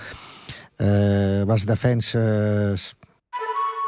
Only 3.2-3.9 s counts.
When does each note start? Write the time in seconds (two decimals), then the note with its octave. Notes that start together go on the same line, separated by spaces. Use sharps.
3.33 B5
3.40 A4
3.47 B5
3.55 C#6